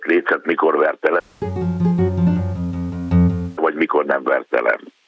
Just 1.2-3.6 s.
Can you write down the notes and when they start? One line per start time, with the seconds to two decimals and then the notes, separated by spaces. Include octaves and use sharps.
1.42 F#2 G#4
1.56 F#4
1.61 F3
1.80 F3 G#4
1.98 F#2 F#4
2.17 F3
2.27 D4
2.36 F#2
2.55 F2
2.73 F2
2.92 F2
3.11 F2
3.30 F2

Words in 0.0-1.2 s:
lécet, mikor verte le,